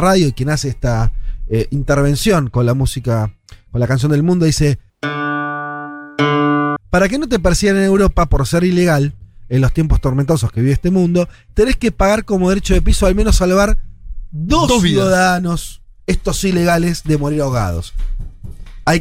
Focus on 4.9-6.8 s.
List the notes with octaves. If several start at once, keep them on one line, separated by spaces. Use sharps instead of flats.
D3
D3